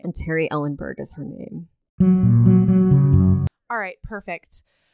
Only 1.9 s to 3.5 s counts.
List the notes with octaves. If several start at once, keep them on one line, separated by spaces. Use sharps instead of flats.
F#3
A#2
F#3
F#3
C#3
F#2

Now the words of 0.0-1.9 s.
And Terry Ellenberg is her name.